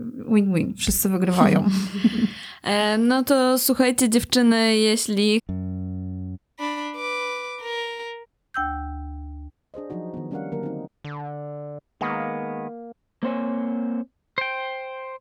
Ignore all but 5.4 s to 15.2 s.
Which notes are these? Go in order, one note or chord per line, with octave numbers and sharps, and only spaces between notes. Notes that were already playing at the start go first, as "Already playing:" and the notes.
F#2
D4 B5
B4 D6
A#4
D2 G5 E6 G6
D4 G#4 C5 D#5
F3 F#3 D#4 F#4
D#3 B3
G3 C#4 D4 A#4 F5 F#5
D3 F#3 A#3 A#4
C4 D#4
D3
D#3 G#3 A#3 B3
A#3 C4 C5 C#5 G#5
C5 G5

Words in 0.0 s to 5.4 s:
win-win, wszyscy wygrywają. No to słuchajcie dziewczyny, jeśli